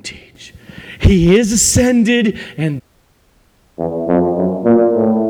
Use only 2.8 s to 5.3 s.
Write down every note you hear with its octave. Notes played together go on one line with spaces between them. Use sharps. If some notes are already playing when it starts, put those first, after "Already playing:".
E2
F2
F#2
A#2
A2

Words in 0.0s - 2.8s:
teach. He is ascended, and